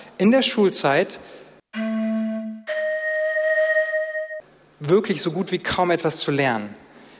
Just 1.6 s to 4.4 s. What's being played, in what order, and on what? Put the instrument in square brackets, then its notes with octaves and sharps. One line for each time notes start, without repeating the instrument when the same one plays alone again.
[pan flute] A3
D#5